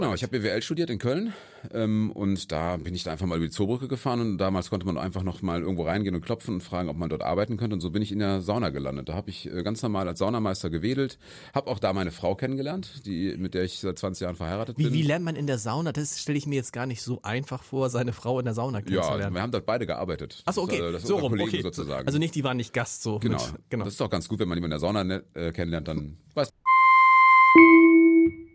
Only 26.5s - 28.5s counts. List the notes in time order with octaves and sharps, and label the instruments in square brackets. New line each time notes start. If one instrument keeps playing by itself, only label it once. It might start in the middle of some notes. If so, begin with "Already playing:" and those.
[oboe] C6
[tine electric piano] E4 C#7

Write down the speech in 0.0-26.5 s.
Genau, ich habe BWL studiert in Köln ähm, und da bin ich da einfach mal über die Zoobrücke gefahren und damals konnte man einfach noch mal irgendwo reingehen und klopfen und fragen, ob man dort arbeiten könnte und so bin ich in der Sauna gelandet. Da habe ich äh, ganz normal als Saunameister gewedelt, habe auch da meine Frau kennengelernt, die mit der ich seit 20 Jahren verheiratet wie, bin. Wie lernt man in der Sauna? Das stelle ich mir jetzt gar nicht so einfach vor, seine Frau in der Sauna kennenzulernen. Ja, wir haben dort beide gearbeitet. Achso, okay, das, äh, das so rum, okay. sozusagen. Also nicht, die waren nicht Gast so. Genau, mit, genau. Das ist doch ganz gut, wenn man jemanden in der Sauna äh, kennenlernt, dann weiß